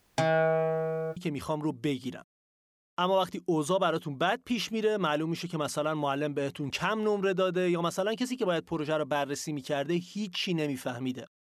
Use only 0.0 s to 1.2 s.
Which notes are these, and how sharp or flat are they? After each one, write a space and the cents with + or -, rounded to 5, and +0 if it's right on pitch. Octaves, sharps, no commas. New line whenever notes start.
E3 -45